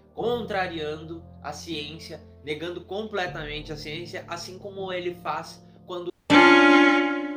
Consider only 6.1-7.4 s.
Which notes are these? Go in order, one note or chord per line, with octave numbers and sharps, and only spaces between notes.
C#4 D4 F4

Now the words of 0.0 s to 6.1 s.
contrariando a ciência, negando completamente a ciência, assim como ele faz quando